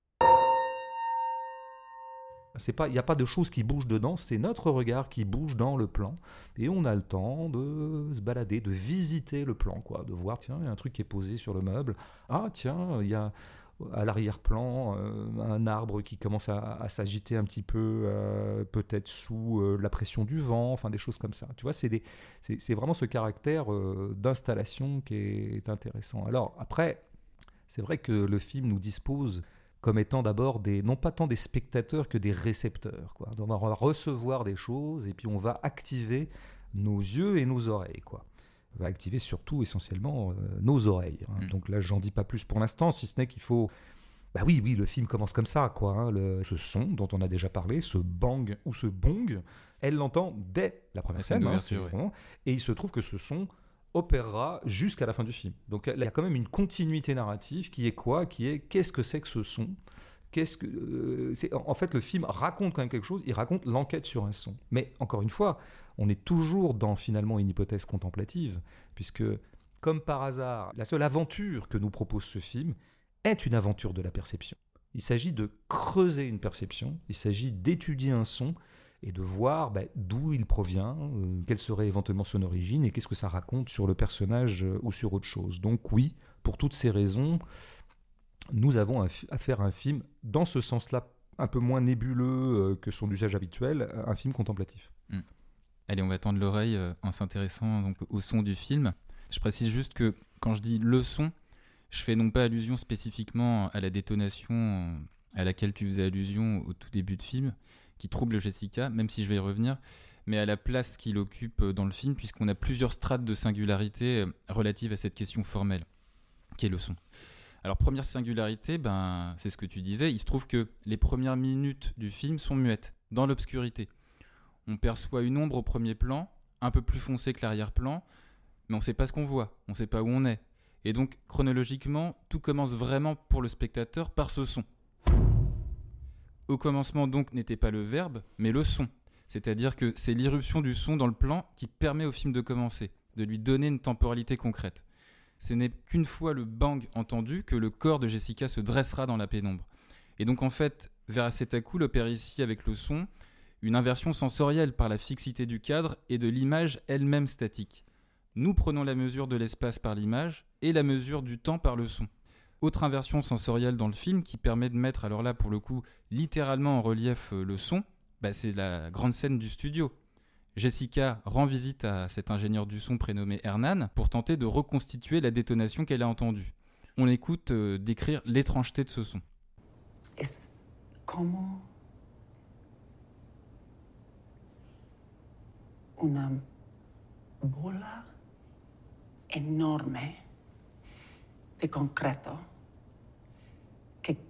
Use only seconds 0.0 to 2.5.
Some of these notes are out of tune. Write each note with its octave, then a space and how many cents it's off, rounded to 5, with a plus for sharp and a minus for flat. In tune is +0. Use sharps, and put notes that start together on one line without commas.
C5 +0 A#5 -30